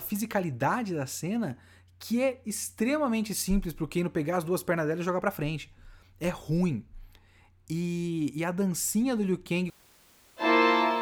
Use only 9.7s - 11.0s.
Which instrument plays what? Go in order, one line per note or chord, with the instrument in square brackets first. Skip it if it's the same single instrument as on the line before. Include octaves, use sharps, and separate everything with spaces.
[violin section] A#3 E4 F4 C5 A5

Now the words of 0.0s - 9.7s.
fisicalidade da cena que é extremamente simples pro Kano pegar as duas pernas dela e jogar pra frente. É ruim. E, e a dancinha do Liu Kang